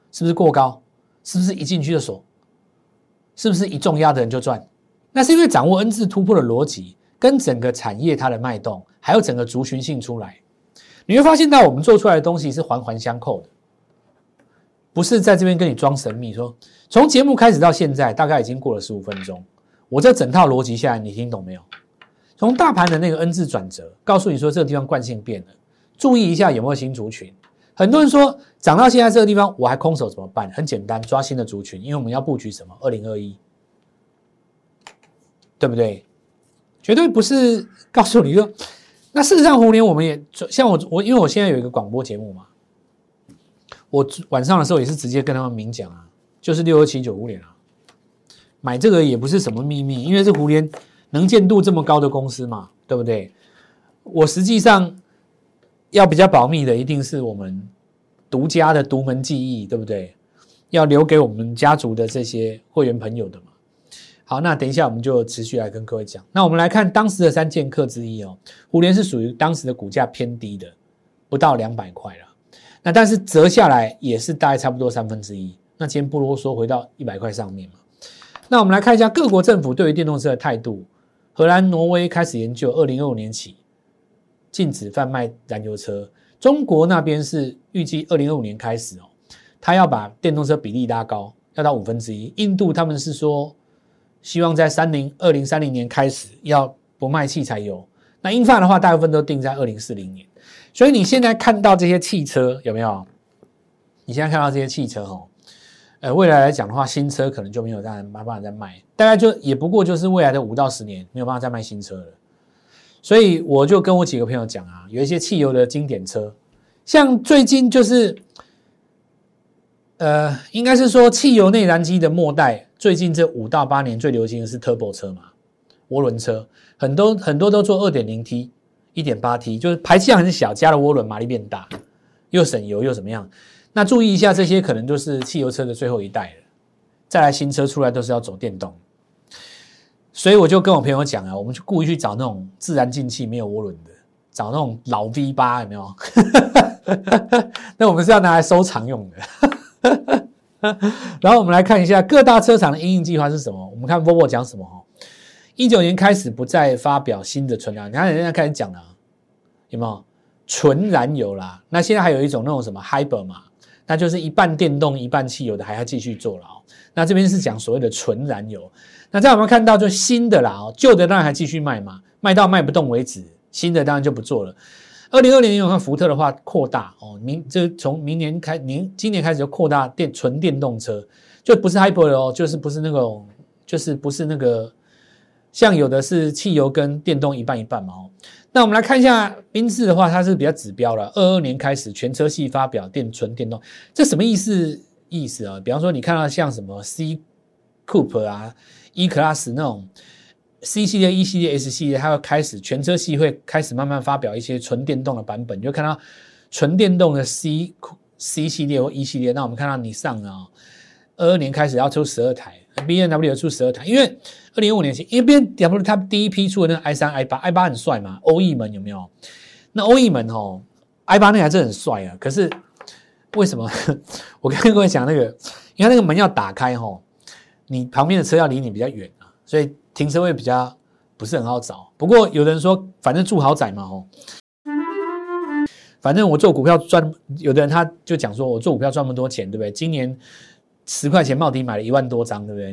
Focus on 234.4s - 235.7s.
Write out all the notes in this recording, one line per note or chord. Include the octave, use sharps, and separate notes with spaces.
D4
E4
G4
E4
F4
F4
E4
D4